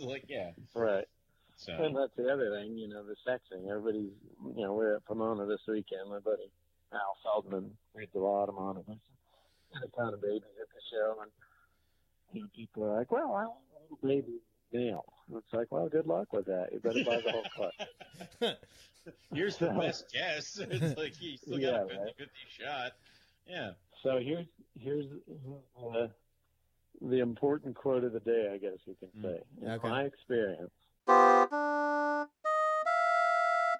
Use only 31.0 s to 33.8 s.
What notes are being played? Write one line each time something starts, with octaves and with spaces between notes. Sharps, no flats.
B3 F4 G4 C5
D4
D#5
E5 F5